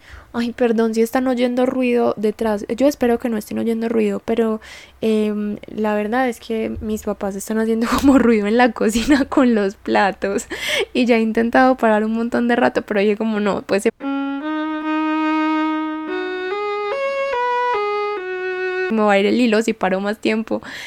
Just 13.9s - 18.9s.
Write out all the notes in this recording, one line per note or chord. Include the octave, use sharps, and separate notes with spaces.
C#4
D#4
D#4
F#4
G#4
C#5
B4
G#4
F#4